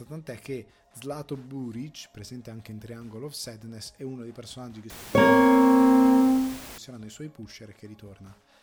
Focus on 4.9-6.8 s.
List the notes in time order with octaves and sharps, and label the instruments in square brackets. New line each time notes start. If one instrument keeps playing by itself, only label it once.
[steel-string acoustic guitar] A#3 C#5 [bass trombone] C4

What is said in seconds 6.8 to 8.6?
saranno i suoi pusher e che ritorna